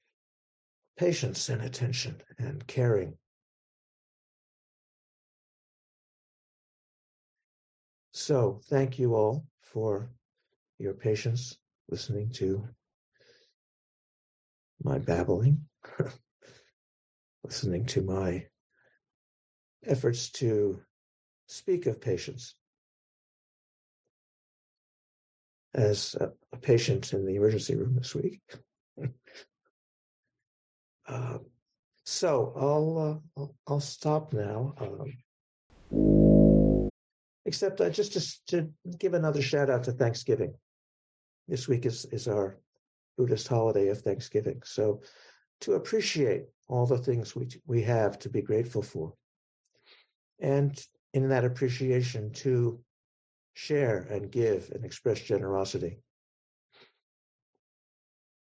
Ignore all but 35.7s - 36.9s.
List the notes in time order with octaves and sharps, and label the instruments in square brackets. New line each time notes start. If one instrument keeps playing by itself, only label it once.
[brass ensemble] G#1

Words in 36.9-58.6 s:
except uh, just to, to give another shout out to Thanksgiving. This week is is our Buddhist holiday of Thanksgiving. So to appreciate all the things we we have to be grateful for, and in that appreciation to share and give and express generosity.